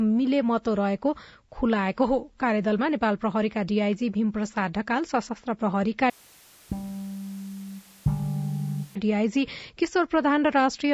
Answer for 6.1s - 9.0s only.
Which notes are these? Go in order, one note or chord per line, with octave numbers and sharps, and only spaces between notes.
G3
D3 G3 G#3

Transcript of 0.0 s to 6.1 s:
मिलेमतो रहेको खुलाएको हो। कार्यदलमा नेपाल प्रहरीका डीआईजी भीमप्रसाद ढकाल सशस्त्र प्रहरीका